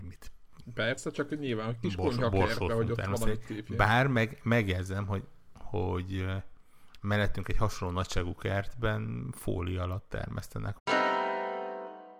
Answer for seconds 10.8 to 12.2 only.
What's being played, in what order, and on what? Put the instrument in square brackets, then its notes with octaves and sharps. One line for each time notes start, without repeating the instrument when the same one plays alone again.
[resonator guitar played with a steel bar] G3 A3 B3 C4 D#4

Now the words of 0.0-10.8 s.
én, mit Persze, csak nyilván a kis Bors, konyha hogy ott van egy Bár meg, megjegyzem, hogy, hogy mellettünk egy hasonló nagyságú kertben fólia alatt termesztenek